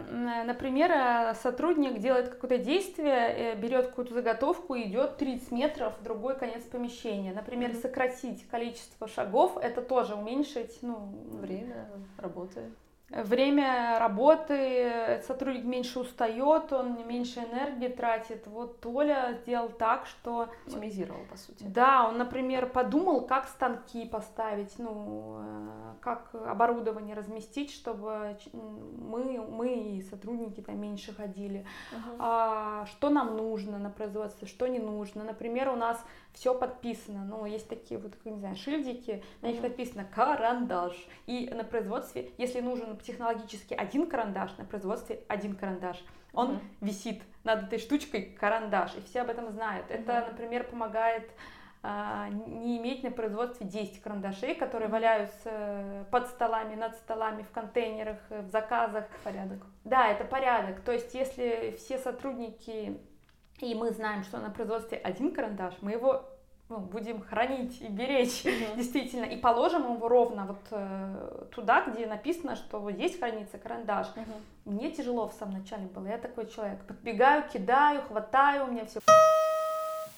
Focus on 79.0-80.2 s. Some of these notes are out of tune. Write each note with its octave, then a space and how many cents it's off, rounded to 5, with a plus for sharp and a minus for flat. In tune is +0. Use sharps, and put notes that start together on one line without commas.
D#5 +30